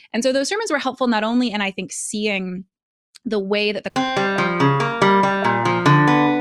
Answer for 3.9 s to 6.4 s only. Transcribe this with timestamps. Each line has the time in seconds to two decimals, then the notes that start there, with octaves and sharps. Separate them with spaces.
3.96 C4
4.17 G3
4.38 F3
4.60 C#3
4.80 A#3
5.02 G3
5.23 G3
5.45 A#2
5.65 F3
5.86 D3
6.07 B3